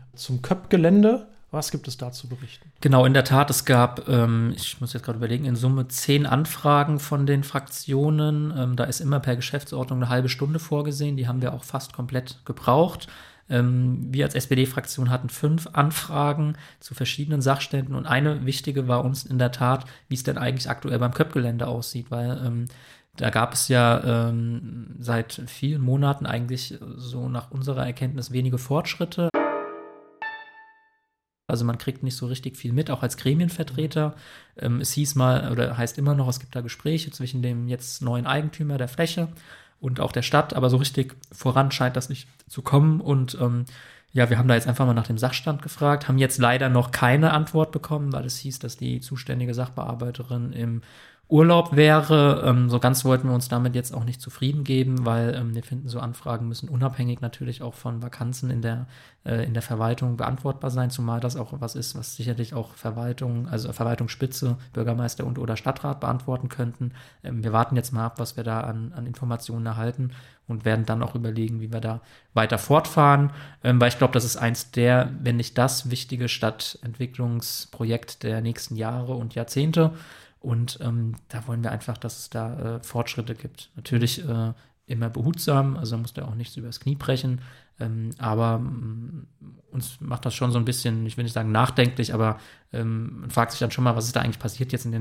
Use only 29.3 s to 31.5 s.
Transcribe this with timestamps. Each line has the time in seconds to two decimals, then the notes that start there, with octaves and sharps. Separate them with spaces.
29.34 D4 E4 G#4 A#4 D5 D#5
30.22 A5